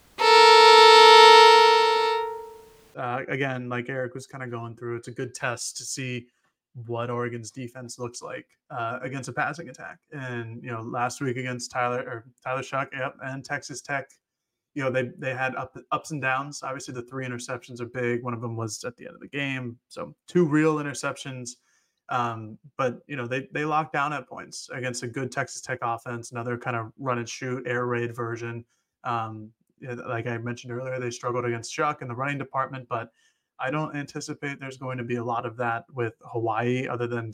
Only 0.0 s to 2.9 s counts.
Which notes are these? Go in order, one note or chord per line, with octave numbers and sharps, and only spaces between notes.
A4 A#4